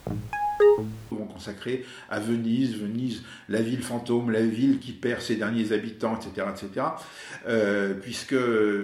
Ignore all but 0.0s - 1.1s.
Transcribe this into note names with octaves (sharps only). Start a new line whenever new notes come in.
A#1 G#2
G#5
G#4 A#5
A2